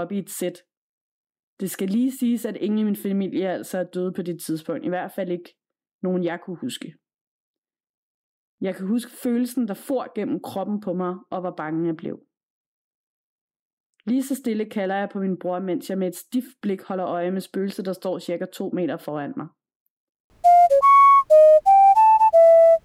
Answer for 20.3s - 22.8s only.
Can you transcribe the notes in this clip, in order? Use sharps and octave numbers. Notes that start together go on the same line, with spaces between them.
F5
C#5
C#6
D#5
G5
A5
A5
E5